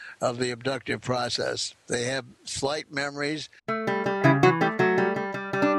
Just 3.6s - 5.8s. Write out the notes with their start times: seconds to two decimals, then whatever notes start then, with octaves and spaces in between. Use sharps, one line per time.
3.68 A3
3.87 G3
4.06 G3
4.24 C#3 E3 E4
4.43 E3 F#3 F#4
4.61 G3 A3 G4
4.79 F#3 A3 F#4
4.98 G3
5.16 G3
5.34 G3
5.53 G3
5.62 D4